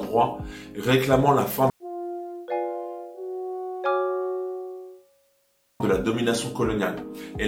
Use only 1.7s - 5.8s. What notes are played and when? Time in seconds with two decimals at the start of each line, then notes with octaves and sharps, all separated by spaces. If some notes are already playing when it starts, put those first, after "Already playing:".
1.81 F4
2.48 F4 B4 D5 F5 G#5
3.16 F#4
3.84 C#5 G#5 D6 F6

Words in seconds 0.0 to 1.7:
droits, réclamant la fin